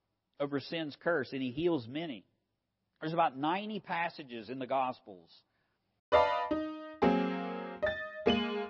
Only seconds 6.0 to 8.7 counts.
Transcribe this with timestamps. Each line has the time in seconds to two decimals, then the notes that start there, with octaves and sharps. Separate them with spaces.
6.12 B4 D5 D#5 F5 A5 B5
6.51 D#4
7.02 F#3 A#3 C4 G#4
7.83 D#5 A6
8.26 G#3 A#3 D#7 F#7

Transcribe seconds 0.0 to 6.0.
over sin's curse and he heals many. There's about 90 passages in the Gospels